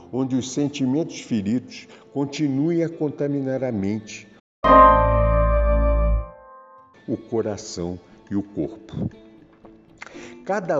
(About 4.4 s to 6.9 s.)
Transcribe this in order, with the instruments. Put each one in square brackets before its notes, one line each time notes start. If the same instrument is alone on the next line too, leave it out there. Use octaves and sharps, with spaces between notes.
[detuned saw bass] A1 [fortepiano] C4 D#5 [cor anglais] D5 [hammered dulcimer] A5 C6